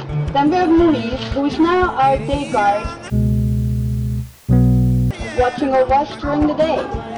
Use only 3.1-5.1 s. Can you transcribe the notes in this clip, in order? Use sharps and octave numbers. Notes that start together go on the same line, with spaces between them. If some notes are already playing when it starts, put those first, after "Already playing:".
Already playing: C#2 B2 G#3
B1 B2 F#3 B3